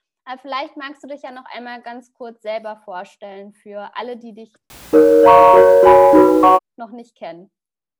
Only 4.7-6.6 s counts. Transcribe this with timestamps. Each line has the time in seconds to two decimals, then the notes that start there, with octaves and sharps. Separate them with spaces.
4.93 D#4 A#4 C#5
5.23 C#5 F5 A#5 C#6
5.53 F#4 A#4 C#5
5.83 F#4 C#5 G#5 B5
6.13 D#4 F#4 B4
6.43 C#5 F#5 A#5 C#6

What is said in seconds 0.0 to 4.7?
Aber vielleicht magst du dich ja noch einmal ganz kurz selber vorstellen für alle, die dich